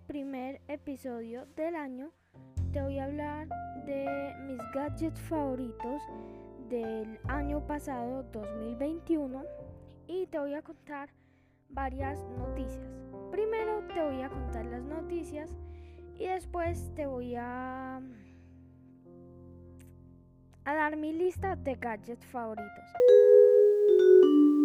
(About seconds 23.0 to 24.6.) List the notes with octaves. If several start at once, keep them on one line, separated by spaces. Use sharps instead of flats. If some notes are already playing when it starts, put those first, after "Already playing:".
Already playing: B4
G#4
F#4
F#4
D4